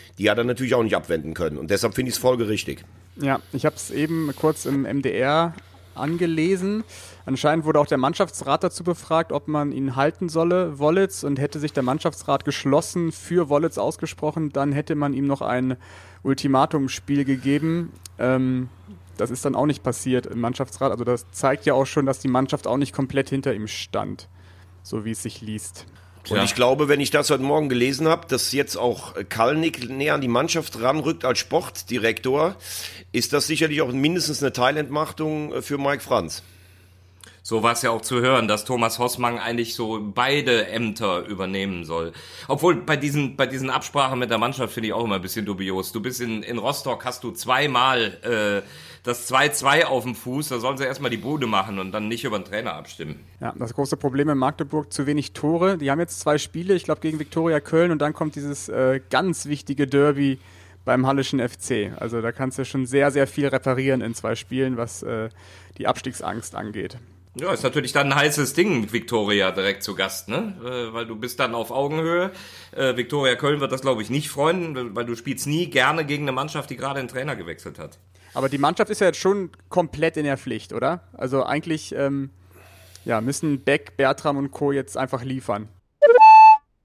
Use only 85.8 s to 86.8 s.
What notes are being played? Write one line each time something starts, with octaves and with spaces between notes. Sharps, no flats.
D5
A#4
B4
A5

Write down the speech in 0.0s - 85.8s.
die hat er natürlich auch nicht abwenden können. Und deshalb finde ich es folgerichtig. Ja, ich habe es eben kurz im MDR angelesen. Anscheinend wurde auch der Mannschaftsrat dazu befragt, ob man ihn halten solle, Wollitz, und hätte sich der Mannschaftsrat geschlossen für Wollitz ausgesprochen, dann hätte man ihm noch ein Ultimatumspiel gegeben. Ähm, das ist dann auch nicht passiert im Mannschaftsrat. Also das zeigt ja auch schon, dass die Mannschaft auch nicht komplett hinter ihm stand, so wie es sich liest. Und ich glaube, wenn ich das heute Morgen gelesen habe, dass jetzt auch Kalnick näher an die Mannschaft ranrückt als Sportdirektor, ist das sicherlich auch mindestens eine Teilentmachtung für Mike Franz. So war es ja auch zu hören, dass Thomas Hossmann eigentlich so beide Ämter übernehmen soll. Obwohl bei diesen, bei diesen Absprachen mit der Mannschaft finde ich auch immer ein bisschen dubios. Du bist in, in Rostock, hast du zweimal äh, das 2-2 auf dem Fuß, da sollen sie erstmal die Bude machen und dann nicht über den Trainer abstimmen. Ja, das große Problem in Magdeburg, zu wenig Tore. Die haben jetzt zwei Spiele, ich glaube gegen Viktoria Köln und dann kommt dieses äh, ganz wichtige Derby beim Hallischen FC. Also da kannst du schon sehr, sehr viel reparieren in zwei Spielen, was äh, die Abstiegsangst angeht. Ja, ist natürlich dann ein heißes Ding mit Viktoria direkt zu Gast, ne? Äh, weil du bist dann auf Augenhöhe. Äh, Viktoria Köln wird das, glaube ich, nicht freuen, weil du spielst nie gerne gegen eine Mannschaft, die gerade einen Trainer gewechselt hat. Aber die Mannschaft ist ja jetzt schon komplett in der Pflicht, oder? Also eigentlich ähm, ja, müssen Beck, Bertram und Co. jetzt einfach liefern.